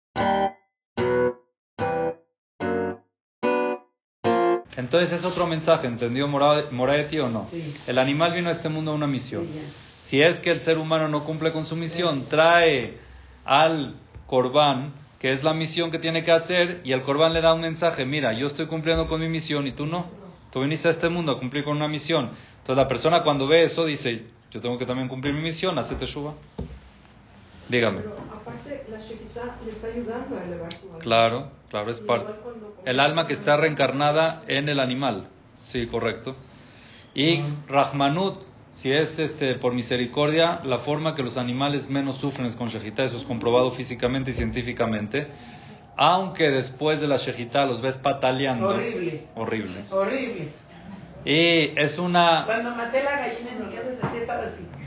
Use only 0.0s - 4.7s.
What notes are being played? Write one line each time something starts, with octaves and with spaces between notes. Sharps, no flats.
D#2 D#3 G3
E2 B2 F#3 B3
E2 C3 E3 G3
F#2 D3 F#3 A#3
F#3 B3 D4
F3 A#3 C#4 F4